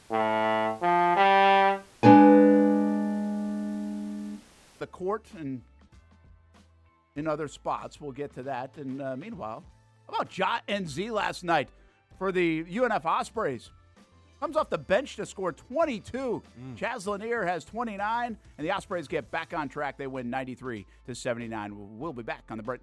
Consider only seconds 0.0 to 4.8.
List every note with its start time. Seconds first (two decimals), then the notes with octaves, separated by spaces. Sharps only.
0.11 A2
0.82 F3
1.16 G3
2.03 G#3 D4 B4 G#5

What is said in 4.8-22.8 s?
the court and in other spots. We'll get to that. And uh, meanwhile, how about Jot and Z last night for the UNF Ospreys? Comes off the bench to score 22. Chaz Lanier has 29, and the Ospreys get back on track. They win 93 to 79. We'll be back on the Brent